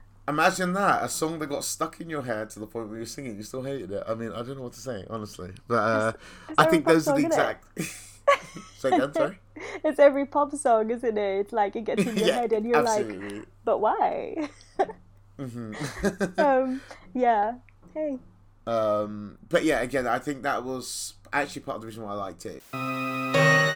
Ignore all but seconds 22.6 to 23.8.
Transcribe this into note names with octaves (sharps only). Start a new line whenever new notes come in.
C3 E5 D#6
D#3 G3 C#5 F#6 A#6